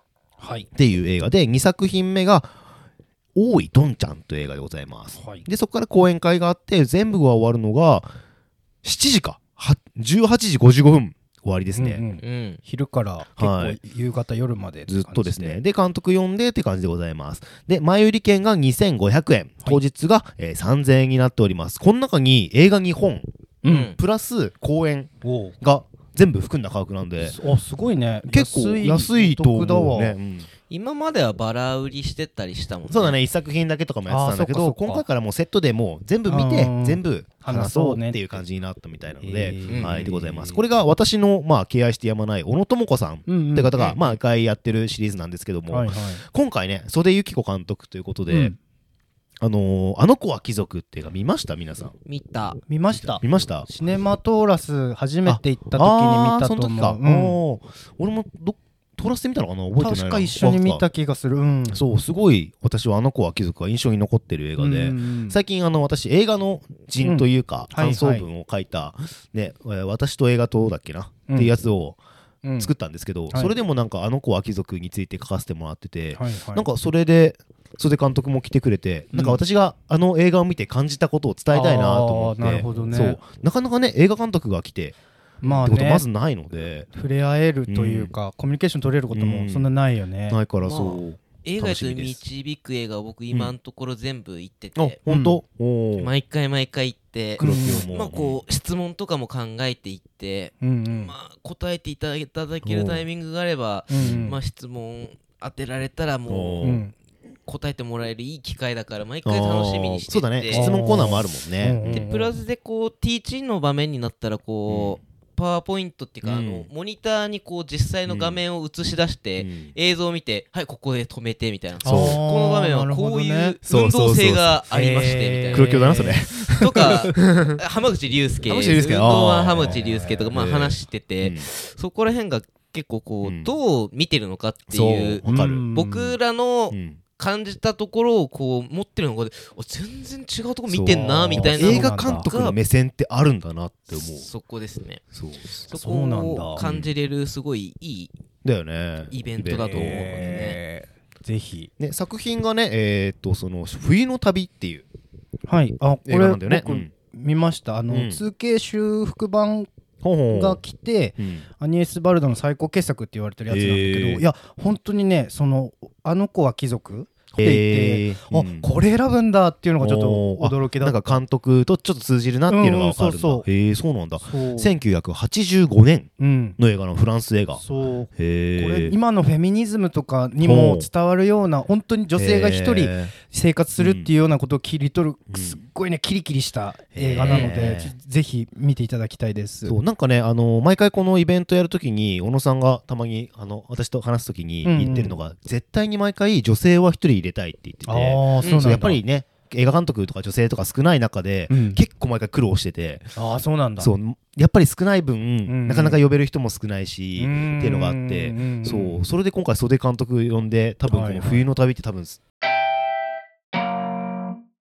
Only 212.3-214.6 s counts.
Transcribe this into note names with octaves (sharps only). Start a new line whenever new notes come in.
E5 G5
F#3 A#3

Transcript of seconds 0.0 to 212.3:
はいっていう映画で2作品目が「大井どんちゃん」という映画でございますはいでそこから講演会があって全部が終わるのが 7時かは18時55分 終わりですね、うんうん。うん。昼からはい。結構夕方夜までずっとですね。で監督呼んでって感じでございます。で前売り券が2500円。当日が、えー3000円になっております。この中に映画2本。うん。プラス公演が全部含んだ価格なんで。あすごいね。結構安いと思うお得だわ。ね、うん今まではバラ売りしてたりしたもんね。そうだね。一作品だけとかもやってたんだけど今回からもうセットでもう全部見てうん。全部話そうっていう。感じになったみたいなのへで、ーはいでございます。これが私のまあ敬愛してやまない小野智子さんうんうんって方がうんまあ一回やってるシリーズなんですけども、はいはい。今回ね袖幸子監督ということで、うん。あのーあの子は貴族」っていう映画見ました？皆さん。見た。見ました。見ました？シネマトーラス初めて行った時に見たとあーその時か、思ううん俺もど通らせてみたのかな覚えてないな。確か一緒に見た気がする。うん。そうすごい私はあの子は貴族が印象に残ってる映画で、うんうん最近あの私映画の人というか、うん。はい感想文を書いた、ねえー私と映画とだっけな、うん。っていうやつをうん。作ったんですけど、はい。それでもなんかあの子は貴族について書かせてもらってて、はいはい。なんかそれで袖監督も来てくれて、なんか私があの映画を見て感じたことを伝えたいなと思って。なるほどね。そう。なかなかね映画監督が来て、まあってことねまずないので、触れ合えるというかコミュニケーション取れることもそんなないよね。ないからまあそう、映画へと楽しみです導く映画を僕今のところ全部行ってあて、本当、おー。毎回毎回行って、黒木も、まあこう質問とかも考えていって、うんうん。まあ答えていただけるタイミングがあれば、うんうん。まあ質問当てられたらもうんう答えてもらえるいい機会だから毎回楽しみにしてそうだね。質問コーナーもあるもんね、うん。でプラスでこうティーチンの場面になったらこう、パワーポイントっていうか、うん。あのモニターにこう実際の画面を映し出して、うん。映像を見てはいここで止めてみたいな。そう。この場面はこういう運動性がありましてみたいな。黒木だなそれとか浜口竜介。運動は浜口竜介とかまあ話してて、うん。そこら辺が結構こう、うん。どう見てるのかってそいう僕らのうん感じたところをこう持ってるのがお全然違うとこ見てんなみたいな映画監督の目線ってあるんだなって思う。そこですね。そうそこだを感じれるすごいいいだよね。イベントだと思うのでね。えーぜひ。ね作品がねえーっとその冬の旅っていうはい。あこ映画れなんだよね、見ました。あのうん。2K 修復版 が来てうん。アニエス・バルドの最高傑作って言われてるやつなんだけへー。どいや本当にねそのあの子は貴族って言ってえー。うんあこれ選ぶんだっていうのがちょっと驚きだなんか監督とちょっと通じるなっていうのが分かるんだ、うんそうそう。へえそうなんだ。そう。1985年うん。の映画のフランス映画。そう。へえこれ今のフェミニズムとかにも伝わるような本当に女性が一人へ生活するっていうようなことを切り取るうんごいねキリキリした映画なのへでぜひ見ていただきたいです。ーそうなんかねあの毎回このイベントやるときに小野さんがたまにあの私と話すときに言ってるのが、絶対に毎回女性は一人入れたいって言っててそうやっぱりね映画監督とか女性とか少ない中で、うん。結構毎回苦労してて、ああそうなんだ。そうやっぱり少ない分、んなかなか呼べる人も少ないし、うんっていうのがあって、うんそうそれで今回袖監督呼んで多分この冬の旅って多分